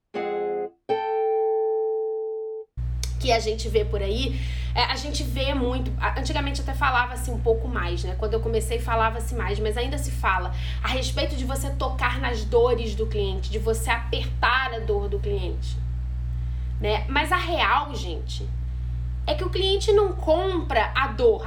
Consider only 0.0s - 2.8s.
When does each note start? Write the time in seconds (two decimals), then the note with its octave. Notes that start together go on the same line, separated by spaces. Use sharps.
0.14 F2 G#3 C4 G#4 F#5
0.89 A4 G5